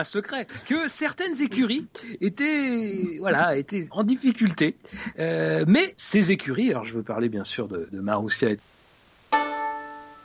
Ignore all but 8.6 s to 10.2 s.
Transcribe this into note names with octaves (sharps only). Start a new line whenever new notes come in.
D4 A4